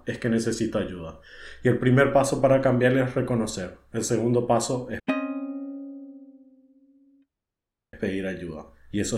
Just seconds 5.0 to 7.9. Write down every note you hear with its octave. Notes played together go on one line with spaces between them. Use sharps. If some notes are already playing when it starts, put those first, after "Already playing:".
C4 C#4 D#5